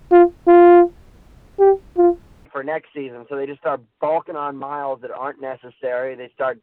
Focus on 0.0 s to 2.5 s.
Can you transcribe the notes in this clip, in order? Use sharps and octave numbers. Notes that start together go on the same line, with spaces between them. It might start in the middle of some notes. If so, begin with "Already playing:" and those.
F4
F4
G4
F4